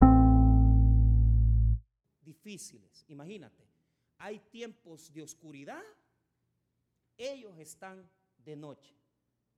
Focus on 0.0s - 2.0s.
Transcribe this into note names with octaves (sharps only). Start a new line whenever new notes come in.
A1 C4